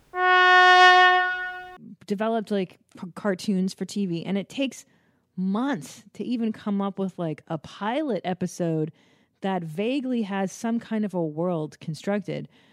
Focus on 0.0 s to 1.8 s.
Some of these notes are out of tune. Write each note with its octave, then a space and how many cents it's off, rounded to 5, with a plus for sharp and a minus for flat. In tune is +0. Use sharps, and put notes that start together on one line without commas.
F#4 -25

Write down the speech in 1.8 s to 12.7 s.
developed like cartoons for TV and it takes months to even come up with like a pilot episode that vaguely has some kind of a world constructed